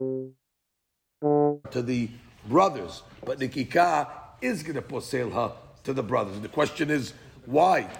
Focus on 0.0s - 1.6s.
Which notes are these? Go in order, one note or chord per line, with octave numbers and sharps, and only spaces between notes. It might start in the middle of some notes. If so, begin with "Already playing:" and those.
Already playing: C3
D3